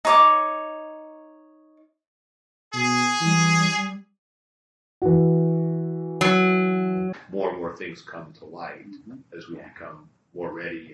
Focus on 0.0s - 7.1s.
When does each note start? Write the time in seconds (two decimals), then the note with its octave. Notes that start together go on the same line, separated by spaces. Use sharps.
0.05 D#4 C#5 D6
2.74 B2 G#4
3.21 E3 G3
5.02 E3 F#4
6.21 F#3